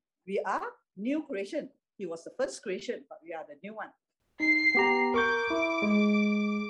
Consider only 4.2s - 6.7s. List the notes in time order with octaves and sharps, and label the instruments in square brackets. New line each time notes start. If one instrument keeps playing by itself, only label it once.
[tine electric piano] D#4 [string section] C7
[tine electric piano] B3 G4 A#5
[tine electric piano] A#4 C#6 G6 [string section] D6
[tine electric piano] E4
G#3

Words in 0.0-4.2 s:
we are new creation. He was the first creation, but we are the new one,